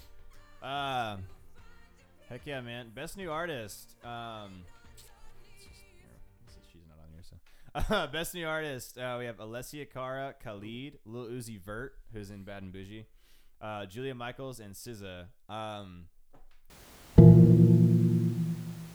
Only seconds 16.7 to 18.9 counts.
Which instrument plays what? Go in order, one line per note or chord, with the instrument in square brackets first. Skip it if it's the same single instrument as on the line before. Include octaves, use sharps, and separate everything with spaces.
[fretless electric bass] A#2 E3 F3 A#3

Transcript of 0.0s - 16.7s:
about. Um, heck yeah, man! Best new artist. Um, just, this is- she's not on here, so best new artist. Uh, we have Alessia Cara, Khalid, Lil Uzi Vert, who's in Bad and Bougie, uh, Julia Michaels, and SZA. Um,